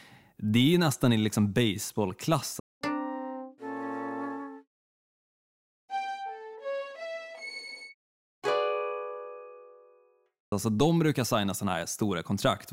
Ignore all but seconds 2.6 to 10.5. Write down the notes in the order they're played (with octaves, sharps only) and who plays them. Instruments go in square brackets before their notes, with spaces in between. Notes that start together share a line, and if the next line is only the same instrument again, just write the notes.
[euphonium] C4 [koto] D4 [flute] A#5
[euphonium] A#2 [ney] C#4 [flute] A4
[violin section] G5
A4
C#5
E5
C#7
[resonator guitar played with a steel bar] F#4 G#4 B4 D5